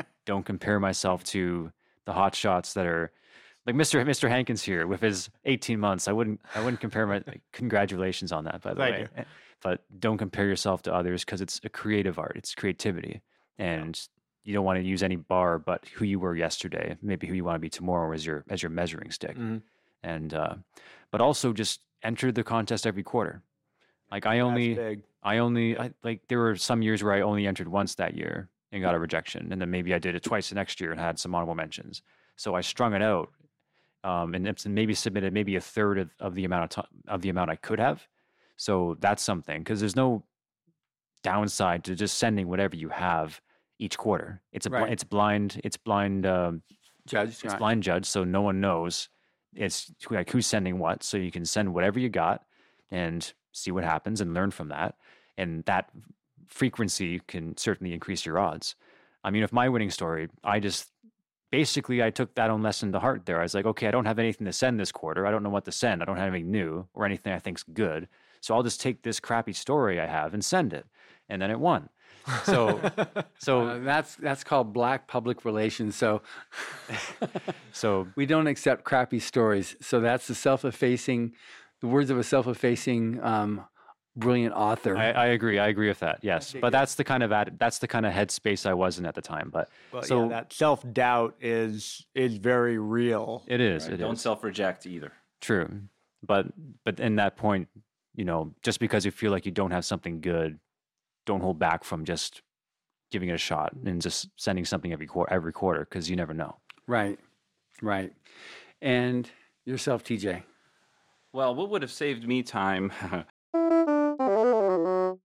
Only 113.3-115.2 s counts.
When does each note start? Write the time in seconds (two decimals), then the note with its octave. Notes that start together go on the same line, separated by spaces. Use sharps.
113.54 E4
113.70 E4
113.87 D4
114.20 C4
114.28 G3
114.36 A3
114.44 B3
114.52 A3
114.61 G3
114.69 F#3
114.76 E3
114.85 F#3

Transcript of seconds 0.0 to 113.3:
don't compare myself to the hot shots that are like Mr. Mr. Hankins here with his 18 months. I wouldn't I wouldn't compare my like, congratulations on that by the Thank way. But don't compare yourself to others because it's a creative art. It's creativity. And you don't want to use any bar but who you were yesterday, maybe who you want to be tomorrow as your as your measuring stick. Mhm. And uh, but also just enter the contest every quarter. Like I only I only I, like there were some years where I only entered once that year and got a rejection, and then maybe I did it twice the next year and had some honorable mentions. So I strung it out, um, and maybe submitted maybe a third of, of the amount of time of the amount I could have. So that's something because there's no downside to just sending whatever you have each quarter. It's a bl- it's blind it's blind um, Judge. it's right. blind judge, so no one knows it's like who's sending what. So you can send whatever you got and see what happens and learn from that. And that frequency can certainly increase your odds. I mean, if my winning story, I just basically I took that own lesson to heart there. I was like, okay, I don't have anything to send this quarter. I don't know what to send. I don't have anything new or anything I think's good. So I'll just take this crappy story I have and send it. And then it won. So so Uh, that's that's called black public relations. So so we don't accept crappy stories. So that's the self-effacing, the words of a self-effacing, um, brilliant author. I, I agree. I agree with that. Yes, but that's the kind of ad, that's the kind of headspace I was in at the time. But But so yeah, that self doubt is is very real. it is. Right? It Don't self reject either. true. But but in that point, you know, just because you feel like you don't have something good, don't hold back from just giving it a shot and just sending something every quarter every quarter because you never know. right, right. And yourself, TJ. Well, what would have saved me time,